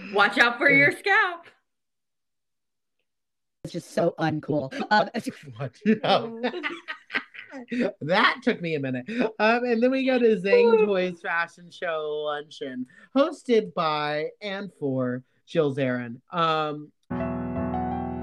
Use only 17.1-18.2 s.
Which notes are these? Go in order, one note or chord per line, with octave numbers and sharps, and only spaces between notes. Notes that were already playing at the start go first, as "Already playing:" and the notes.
Already playing: E2 B2 F#3
E5
E2 B2 F#3 E5
F#5
G5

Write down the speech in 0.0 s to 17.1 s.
Watch out for your scalp. It's just so uncool. Um, what? No. that took me a minute. Um, and then we go to Zang Toi's Fashion Show Luncheon, hosted by and for Jill Zarin. Um,